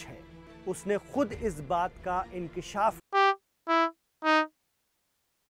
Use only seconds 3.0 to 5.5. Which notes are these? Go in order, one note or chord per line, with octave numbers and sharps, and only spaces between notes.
G4
E4
D#4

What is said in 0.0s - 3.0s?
है, उसने खुद इस बात का इंकशाफ